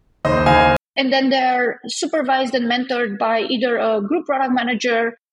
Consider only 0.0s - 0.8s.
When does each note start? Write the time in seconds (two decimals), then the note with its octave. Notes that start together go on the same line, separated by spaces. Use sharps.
0.25 D#2 C5 D#5
0.46 D#2 F5 G#5